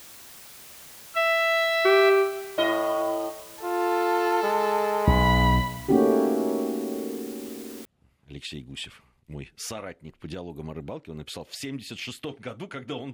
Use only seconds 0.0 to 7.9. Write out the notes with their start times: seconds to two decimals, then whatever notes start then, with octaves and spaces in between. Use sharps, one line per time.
1.15 E5
1.85 G4
2.58 A2 E4 D#5
3.64 F4 A4
4.43 G#3
5.07 B1 B5
5.88 A3 A#3 C#4 D#4 F#4 G4